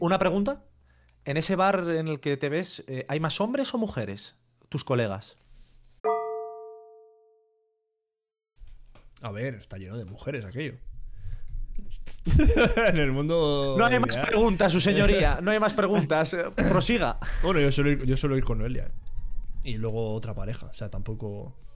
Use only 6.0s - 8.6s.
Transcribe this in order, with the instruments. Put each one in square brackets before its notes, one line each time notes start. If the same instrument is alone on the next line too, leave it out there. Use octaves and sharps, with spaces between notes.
[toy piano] A4 F5 A#5 D6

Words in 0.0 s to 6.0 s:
Una pregunta. ¿En ese bar en el que te ves, eh, hay más hombres o mujeres? Tus colegas.